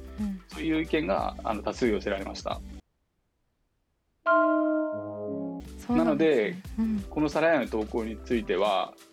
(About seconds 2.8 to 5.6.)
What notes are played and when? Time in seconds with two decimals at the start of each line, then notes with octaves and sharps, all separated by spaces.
4.26 D#4 E5 C6 F6
4.94 G#2 G#3
5.28 F3 C#4